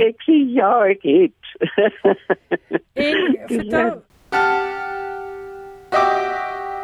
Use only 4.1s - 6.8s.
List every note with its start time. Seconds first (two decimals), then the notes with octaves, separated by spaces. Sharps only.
4.32 G4 F#5 A5 F6
5.92 F#4 G4 D#5 E5 G5 D6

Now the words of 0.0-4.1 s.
Ek sê ja, ek het. en vertel